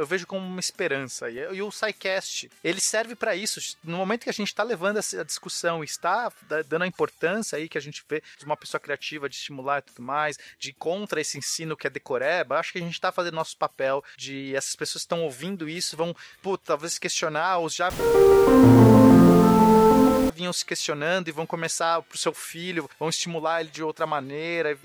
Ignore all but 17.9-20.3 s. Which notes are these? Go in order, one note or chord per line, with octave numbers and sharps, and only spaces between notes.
A#4
G4
A#4
C4
A#2
A3
C4
F3
A3
A4
A3
A4
C4
C4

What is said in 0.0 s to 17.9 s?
Eu vejo como uma esperança. E, o SciCast, ele serve para isso. No momento que a gente está levando essa discussão, está dando a importância aí que a gente vê de uma pessoa criativa, de estimular e tudo mais, de contra esse ensino que é decoreba, acho que a gente está fazendo nosso papel de essas pessoas que estão ouvindo isso vão, pô, talvez questionar, ou já